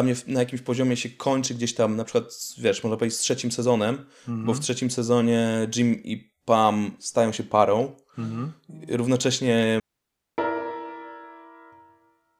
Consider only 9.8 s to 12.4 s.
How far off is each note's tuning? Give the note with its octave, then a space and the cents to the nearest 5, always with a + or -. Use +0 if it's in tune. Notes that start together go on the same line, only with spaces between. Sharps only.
E4 +5 A#4 +10 D5 -10